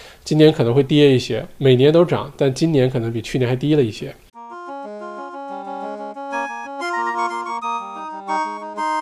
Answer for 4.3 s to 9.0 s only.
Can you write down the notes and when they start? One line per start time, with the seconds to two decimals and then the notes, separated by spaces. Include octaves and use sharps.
4.34 A#3
4.51 F4
4.67 C#4
4.84 G#3
5.00 F4
5.17 C#4
5.33 C#4
5.49 G3
5.66 C#4
5.82 G#3
5.99 C#4
6.15 C#4
6.32 A#3 G#5
6.48 A#3
6.64 C#4
6.81 F4 C6
6.93 A#5
6.97 A#3
7.06 A#5
7.13 F4 C#6
7.29 A#3 C6
7.46 A#3 C#6
7.62 A#3 D#6
7.80 G3
7.95 D#4
8.12 G3
8.28 D#4 C#6
8.45 G#3
8.61 D#4
8.77 D#4 C6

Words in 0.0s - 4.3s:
今年可能会跌一些，每年都涨，但今年可能比去年还低了一些，